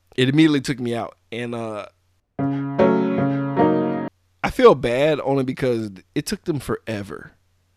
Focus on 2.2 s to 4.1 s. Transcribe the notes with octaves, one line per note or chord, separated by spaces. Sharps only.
C#3
F#3 A3 C#4
C#3
F#3 A#3 D#4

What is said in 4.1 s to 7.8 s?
I feel bad only because it took them forever